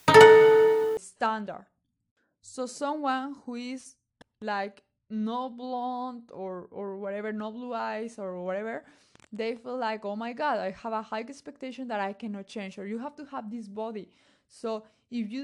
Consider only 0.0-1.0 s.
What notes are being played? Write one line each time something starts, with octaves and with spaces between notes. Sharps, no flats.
D#4
A4
F#5